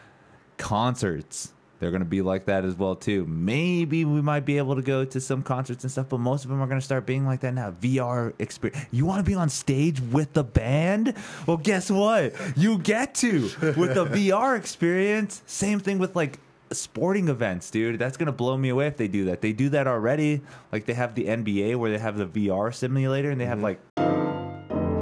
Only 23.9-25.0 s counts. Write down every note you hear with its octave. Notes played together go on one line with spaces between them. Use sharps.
G2 D3 F3 C4 D#4 F5
F1 F2 D3 D#5